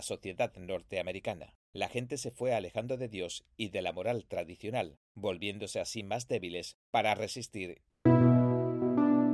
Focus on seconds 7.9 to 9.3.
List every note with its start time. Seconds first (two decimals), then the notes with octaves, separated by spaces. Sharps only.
8.05 B2 E4
8.21 B2
8.36 B2
8.51 B2
8.66 B2
8.82 B2
8.97 B2 D4
9.12 B2